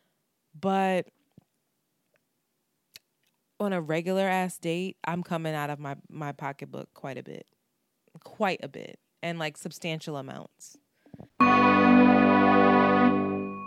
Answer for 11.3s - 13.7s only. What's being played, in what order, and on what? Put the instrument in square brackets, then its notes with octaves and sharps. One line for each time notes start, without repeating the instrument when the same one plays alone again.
[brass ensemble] G1 G2 [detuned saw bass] B3 [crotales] C#6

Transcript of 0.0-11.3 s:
But on a regular ass date I'm coming out of my my pocketbook quite a bit quite a bit and like substantial amounts